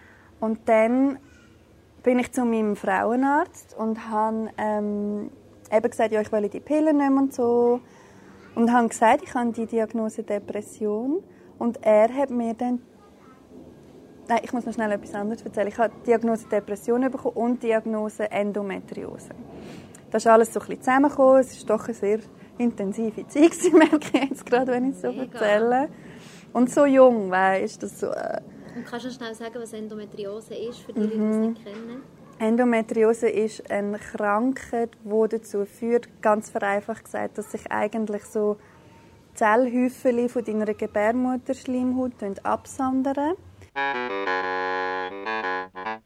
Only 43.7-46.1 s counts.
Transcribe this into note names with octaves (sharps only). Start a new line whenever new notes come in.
C#3
B2
G2
F#2
F#2
G2
A2
F#2
F#2
A2